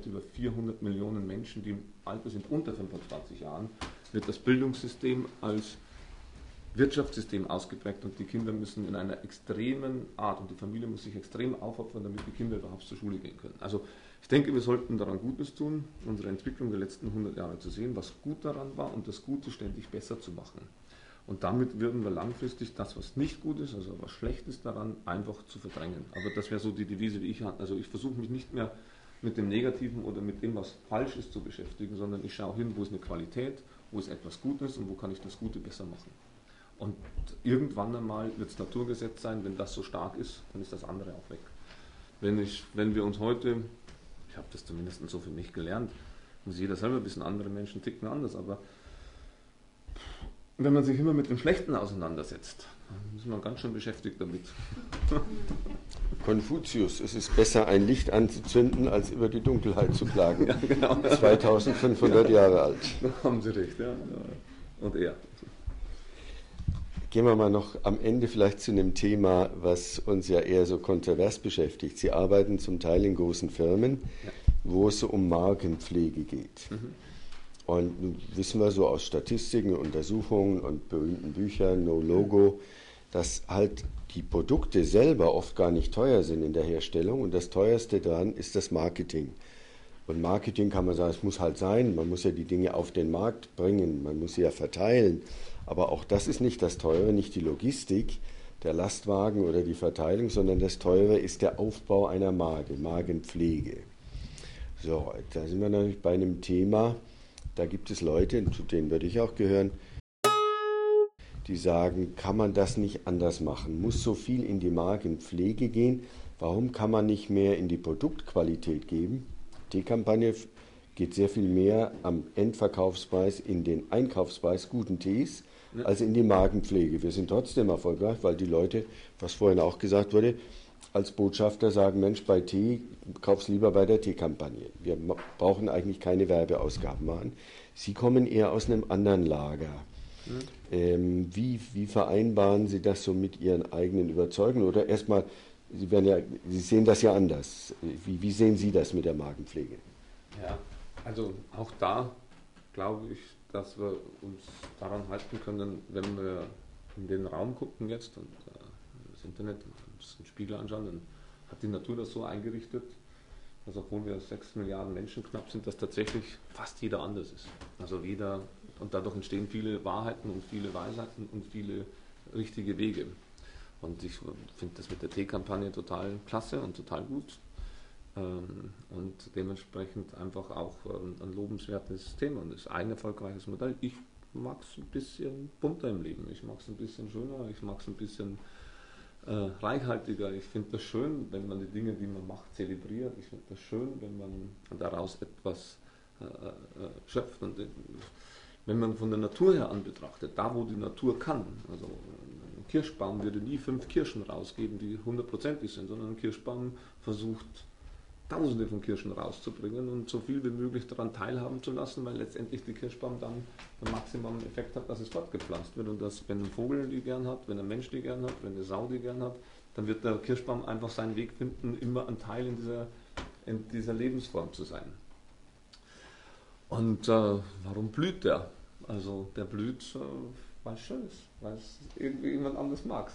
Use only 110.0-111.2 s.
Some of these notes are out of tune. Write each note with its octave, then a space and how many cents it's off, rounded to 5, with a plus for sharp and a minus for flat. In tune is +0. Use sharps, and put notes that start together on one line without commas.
G#4 +30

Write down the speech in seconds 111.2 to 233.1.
die sagen, kann man das nicht anders machen? Muss so viel in die Magenpflege gehen? Warum kann man nicht mehr in die Produktqualität geben? Die Kampagne geht sehr viel mehr am Endverkaufspreis in den Einkaufspreis guten Tees. Als in die Magenpflege. Wir sind trotzdem erfolgreich, weil die Leute, was vorhin auch gesagt wurde, als Botschafter sagen, Mensch, bei Tee, kauf's lieber bei der Teekampagne. Wir brauchen eigentlich keine Werbeausgaben machen. Sie kommen eher aus einem anderen Lager. Mhm. Ähm, wie, wie vereinbaren Sie das so mit Ihren eigenen Überzeugungen? Oder erstmal, Sie, werden ja, Sie sehen das ja anders. Wie, wie sehen Sie das mit der Magenpflege? Ja, also auch da glaube ich, dass wir uns daran halten können, wenn wir in den Raum gucken jetzt und äh, das Internet uns den Spiegel anschauen, dann hat die Natur das so eingerichtet, dass obwohl wir 6 Milliarden Menschen knapp sind, dass tatsächlich fast jeder anders ist. Also jeder, und dadurch entstehen viele Wahrheiten und viele Weisheiten und viele richtige Wege. Und ich finde das mit der T-Kampagne total klasse und total gut. Ähm, und dementsprechend einfach auch ähm, ein lobenswertes Thema und ist ein erfolgreiches Modell. Ich mag es ein bisschen bunter im Leben, ich mag es ein bisschen schöner, ich mag es ein bisschen äh, reichhaltiger. Ich finde das schön, wenn man die Dinge, die man macht, zelebriert. Ich finde das schön, wenn man daraus etwas äh, äh, schöpft. Und äh, wenn man von der Natur her an betrachtet, da wo die Natur kann, also ein Kirschbaum würde nie fünf Kirschen rausgeben, die hundertprozentig sind, sondern ein Kirschbaum versucht Tausende von Kirschen rauszubringen und so viel wie möglich daran teilhaben zu lassen, weil letztendlich die Kirschbaum dann den maximalen Effekt hat, dass es fortgepflanzt wird und dass, wenn ein Vogel die gern hat, wenn ein Mensch die gern hat, wenn eine Sau die gern hat, dann wird der Kirschbaum einfach seinen Weg finden, immer ein Teil in dieser, in dieser Lebensform zu sein. Und äh, warum blüht der? Also der blüht, äh, weil es schön ist, weil es irgendwie jemand anders mag.